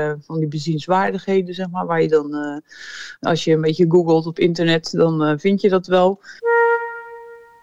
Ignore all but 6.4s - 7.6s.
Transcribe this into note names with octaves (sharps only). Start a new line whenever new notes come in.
A#4